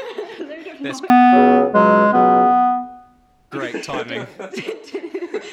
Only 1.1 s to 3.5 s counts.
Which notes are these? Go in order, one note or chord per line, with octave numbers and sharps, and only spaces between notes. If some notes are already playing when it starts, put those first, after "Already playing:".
Already playing: B3
C#2 C#3 F#3
C#2 B2 F#3 G#3
C#2 B2 F#3 B3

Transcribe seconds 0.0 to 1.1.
load of That's noise.